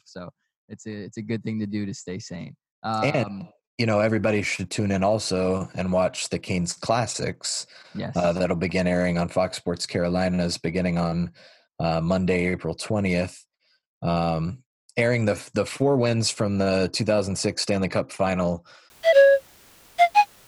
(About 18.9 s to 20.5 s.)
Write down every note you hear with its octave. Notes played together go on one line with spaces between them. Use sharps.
E5
C#5
F5
G#5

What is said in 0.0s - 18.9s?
So it's a it's a good thing to do to stay sane. Um, and you know everybody should tune in also and watch the Canes Classics. Yes, uh, that'll begin airing on Fox Sports Carolinas beginning on uh, Monday, April twentieth. Um, airing the the four wins from the 2006 Stanley Cup Final